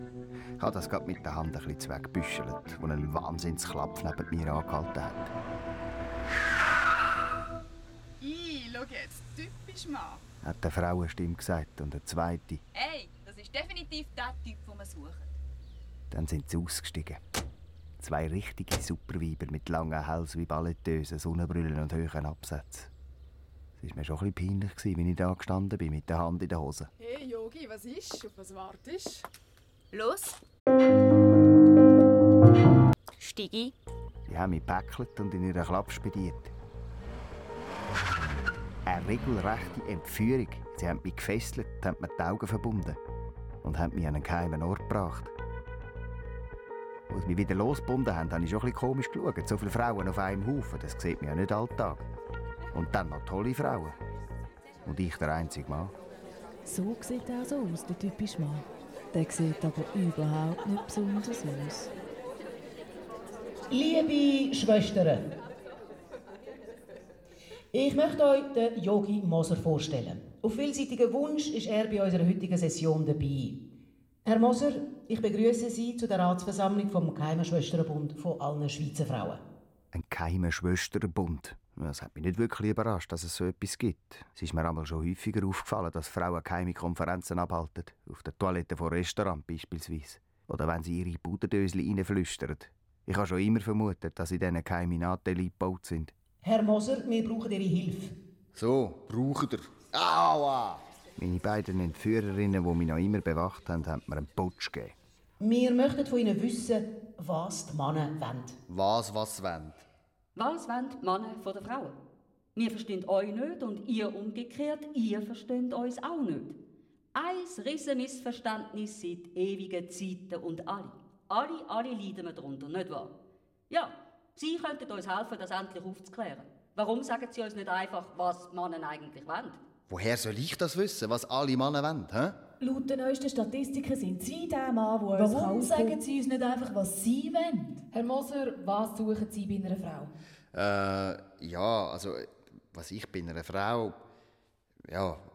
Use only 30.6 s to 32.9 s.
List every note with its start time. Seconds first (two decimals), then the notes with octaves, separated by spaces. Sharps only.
30.67 C4
30.89 G#2
31.11 G#2
31.33 D#3
31.55 G#2
31.77 C4
31.98 C4
32.21 G#2
32.42 A#2
32.64 C2